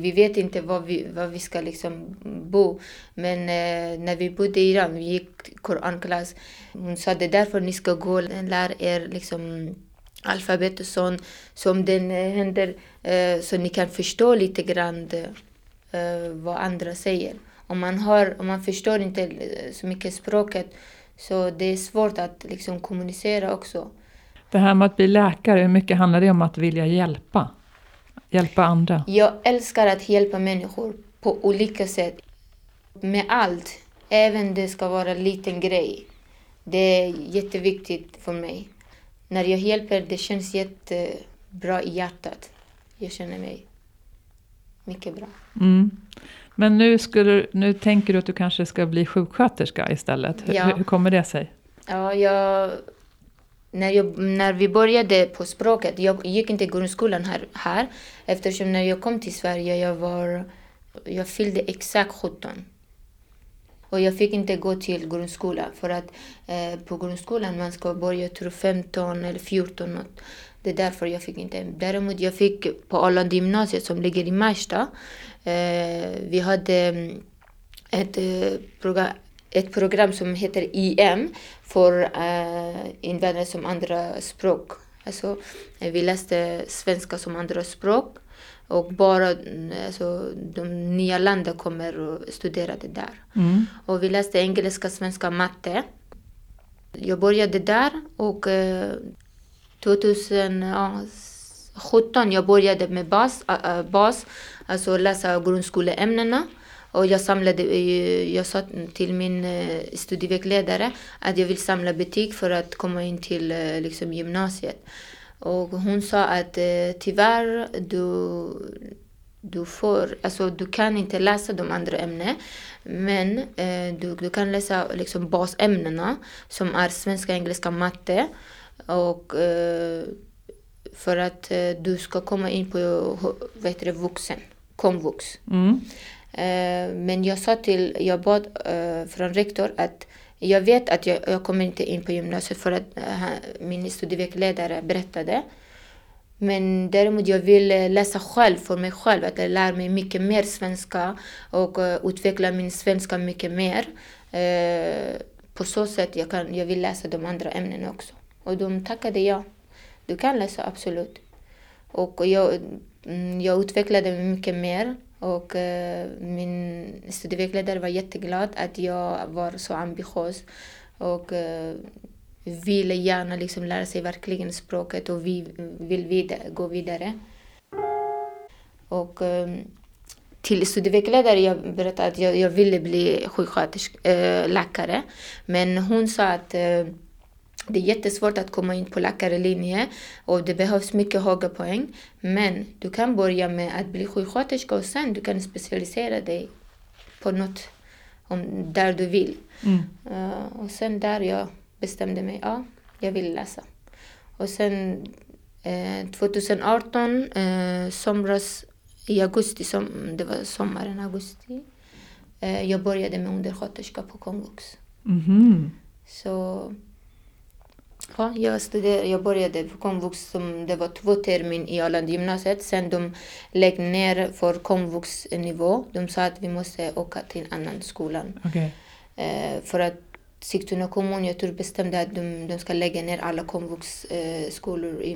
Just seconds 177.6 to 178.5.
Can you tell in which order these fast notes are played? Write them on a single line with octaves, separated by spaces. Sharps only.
G4 G#4 F5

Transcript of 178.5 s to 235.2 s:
Och ehm, till studievägledare jag berättade att jag, jag ville bli sjuksköterska, eh, läkare. Men hon sa att det är jättesvårt att komma in på läkarlinje och det behövs mycket höga poäng. Men du kan börja med att bli sjuksköterska och sen du kan specialisera dig på något om, där du vill. Mm. Uh, och sen där jag bestämde mig, ja, jag vill läsa. Och sen eh, 2018, eh, somras, i augusti, som, det var sommaren, augusti, eh, jag började med undersköterska på komvux. Mhm. Så ja, jag, studerade, jag började på komvux som det var två termin i Arlanda gymnasiet. Sen de lägger ner för komvuxnivå. De sa att vi måste åka till en annan skola. Okej. Eh, för att Sigtuna kommun, jag tror bestämde att de, de ska lägga ner alla komvuxskolor eh, i